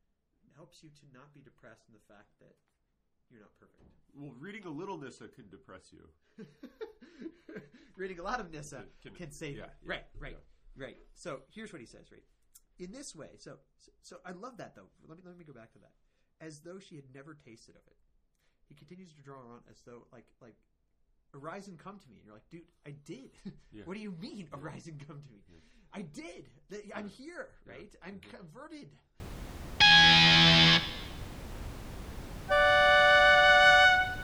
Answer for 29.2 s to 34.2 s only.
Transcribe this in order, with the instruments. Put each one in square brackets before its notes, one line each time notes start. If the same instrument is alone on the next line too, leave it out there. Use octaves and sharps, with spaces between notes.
[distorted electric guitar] E2 G#5
[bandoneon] D5 [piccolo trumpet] F#5